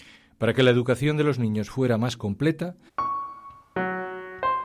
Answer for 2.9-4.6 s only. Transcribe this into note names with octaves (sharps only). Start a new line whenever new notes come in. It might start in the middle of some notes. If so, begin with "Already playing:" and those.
C#6
F#3
C5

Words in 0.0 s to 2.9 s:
Para que la educación de los niños fuera más completa,